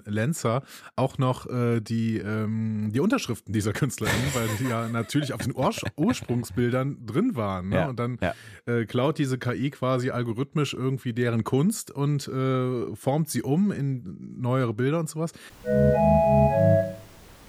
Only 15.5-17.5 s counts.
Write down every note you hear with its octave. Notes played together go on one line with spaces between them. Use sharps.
D#2 C#3 G#3 B4 D#5
D#2 D#3 G#3 E5 G#5
D#2 C#3 G#3
G#2 D#3 F#3 C#5 E5